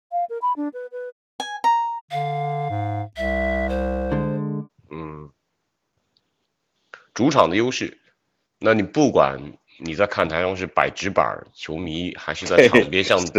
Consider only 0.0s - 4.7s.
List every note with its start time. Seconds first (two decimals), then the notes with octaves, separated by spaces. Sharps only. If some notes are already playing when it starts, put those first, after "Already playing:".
0.12 F5
0.29 A#4
0.42 B5
0.56 D4
0.73 B4
0.92 B4
1.40 G#5
1.64 A#5
2.11 D3 F5
2.70 G#2
3.17 C2 E5
3.69 C5
4.12 D3 G#3